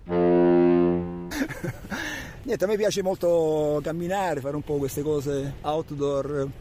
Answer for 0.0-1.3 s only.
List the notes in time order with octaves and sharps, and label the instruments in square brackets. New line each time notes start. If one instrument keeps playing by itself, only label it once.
[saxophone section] F2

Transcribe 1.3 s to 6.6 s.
Niente, a me piace molto camminare, fare un po' queste cose outdoor.